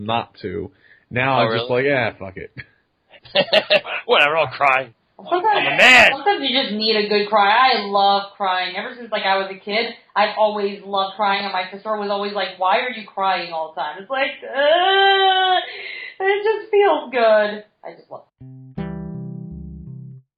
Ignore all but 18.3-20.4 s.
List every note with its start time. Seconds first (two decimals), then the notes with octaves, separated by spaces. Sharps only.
18.41 C3
18.77 C#2 E3 G3
19.14 C3
19.51 C#2
19.87 C3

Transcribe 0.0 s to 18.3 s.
not to. Now Oh, I'm just like, yeah, fuck it. Whatever, I'll cry. Sometimes, I'm a man. sometimes you just need a good cry. I love crying. Ever since like I was a kid, I've always loved crying, and my sister was always like, "Why are you crying all the time?" It's like, uh, it just feels good. I just love